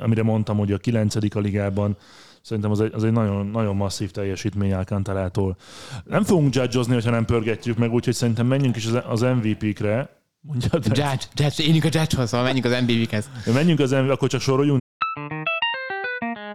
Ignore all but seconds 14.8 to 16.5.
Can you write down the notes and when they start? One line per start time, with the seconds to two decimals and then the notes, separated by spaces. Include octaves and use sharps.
15.02 E6
15.17 D3
15.31 D#3
15.47 E5
15.62 A#5
15.74 C5
15.90 G4
16.04 B4
16.22 A#3
16.36 G#3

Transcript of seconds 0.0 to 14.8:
amire mondtam, hogy a 9. a ligában, Szerintem az egy, az egy nagyon, nagyon masszív teljesítmény Alcantarától. Nem fogunk judge hogyha nem pörgetjük meg, úgyhogy szerintem menjünk is az MVP-kre. Mondjad Judge, Judge, éljünk a Judge-hoz, szóval menjünk az MVP-hez. Menjünk az MVP, akkor csak soroljunk